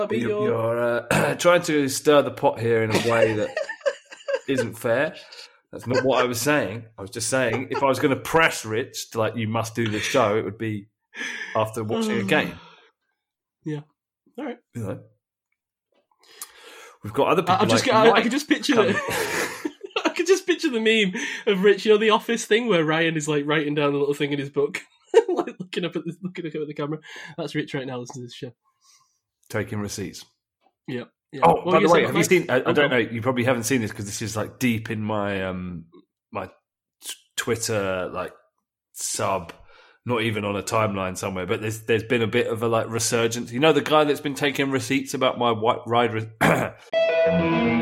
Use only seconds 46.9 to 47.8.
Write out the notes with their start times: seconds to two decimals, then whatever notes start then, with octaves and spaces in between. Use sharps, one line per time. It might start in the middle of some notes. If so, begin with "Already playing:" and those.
46.93 E5
47.09 B4
47.26 F2
47.39 E3
47.52 A#3
47.64 A#2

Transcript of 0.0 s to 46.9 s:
that be You're, your. you're uh, trying to stir the pot here in a way that isn't fair. That's not what I was saying. I was just saying if I was going to press Rich to like you must do this show, it would be after watching a game. Yeah. All right. You know, we've got other people. I, I'm just. I, I can just picture coming. the. I can just picture the meme of Rich, you know, the office thing where Ryan is like writing down a little thing in his book, like looking up at the looking up at the camera. That's Rich right now listening to this show. taking receipts. Yeah. yeah. Oh, What by the way, have you seen? I, I Oh, don't know. You probably haven't seen this because this is like deep in my um my t- Twitter like sub. Not even on a timeline somewhere, but there's there's been a bit of a like resurgence. You know, the guy that's been taking receipts about my wide wide, re-